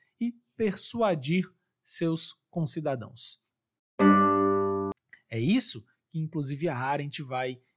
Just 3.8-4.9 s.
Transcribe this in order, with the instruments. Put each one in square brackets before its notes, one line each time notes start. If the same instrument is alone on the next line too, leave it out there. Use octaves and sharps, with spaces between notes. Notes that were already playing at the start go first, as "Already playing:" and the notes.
[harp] G2 D4